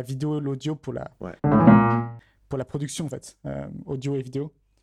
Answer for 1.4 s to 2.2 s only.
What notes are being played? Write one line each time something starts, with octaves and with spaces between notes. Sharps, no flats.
D3
A2
E3
A#2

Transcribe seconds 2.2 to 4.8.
pour la production, en fait, euh, audio et vidéo.